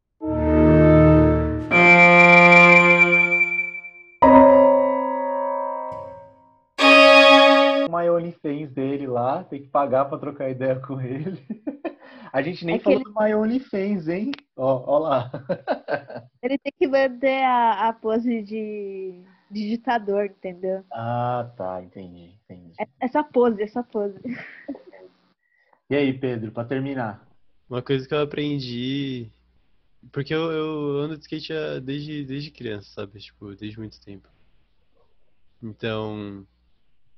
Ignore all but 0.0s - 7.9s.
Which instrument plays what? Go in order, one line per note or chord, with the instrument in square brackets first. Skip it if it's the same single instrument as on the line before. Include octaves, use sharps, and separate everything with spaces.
[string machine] D#2 A#2 [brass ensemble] D#4 A4
[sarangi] F3 [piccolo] D7
[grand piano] C4 C#5 D#5 A#5 B5
[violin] C#4 D#5